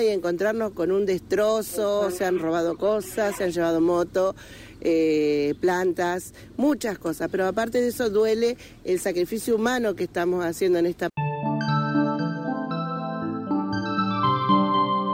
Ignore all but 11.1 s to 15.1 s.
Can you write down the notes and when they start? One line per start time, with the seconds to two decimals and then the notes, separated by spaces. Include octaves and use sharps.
11.17 D3 A5
11.43 A3 D4
11.61 G6
11.68 D3 E6
11.94 A3 D4
12.19 E3 G6
12.45 A3 C4
12.70 E3 E6
12.96 A3 C4
13.22 A2
13.47 G3 D4
13.73 A2 G6
13.85 E6
13.98 G3 D4 E6
14.11 D6
14.23 C3 C6
14.36 D6
14.49 G3 D4 C6
14.74 C3 C6